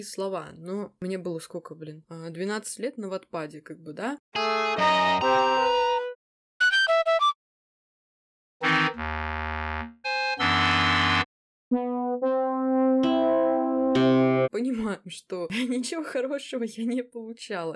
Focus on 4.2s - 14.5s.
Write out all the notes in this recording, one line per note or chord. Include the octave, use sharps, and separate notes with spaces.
A3 G#4
F#2 D#5 A#5
C4 G4 A#5
B4
F#6
G6
E5
E5
D6
D#3 E3 C4 D#4
D#2
C5 G#5
F#2 E3 B3 D4 C6 E6
B3
C4
E4
C3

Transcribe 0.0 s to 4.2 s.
слова. Но мне было сколько, блин, 12 а, лет на ватпаде, как бы, да?